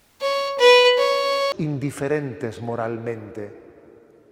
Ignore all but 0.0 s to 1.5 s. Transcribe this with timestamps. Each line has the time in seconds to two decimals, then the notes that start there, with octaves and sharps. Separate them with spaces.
0.21 C#5
0.58 B4
0.98 C#5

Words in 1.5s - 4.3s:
indiferentes moralmente.